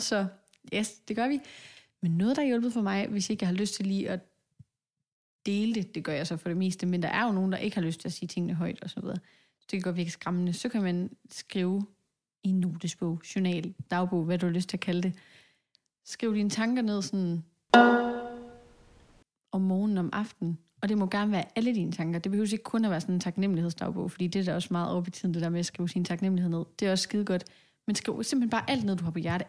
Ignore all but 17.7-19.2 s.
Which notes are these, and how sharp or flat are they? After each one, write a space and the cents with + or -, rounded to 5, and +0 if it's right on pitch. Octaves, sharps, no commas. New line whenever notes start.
B3 -45